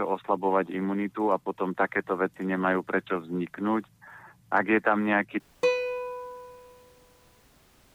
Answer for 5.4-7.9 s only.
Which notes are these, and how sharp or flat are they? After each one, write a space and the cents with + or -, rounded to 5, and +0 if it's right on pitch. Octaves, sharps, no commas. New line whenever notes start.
B4 +10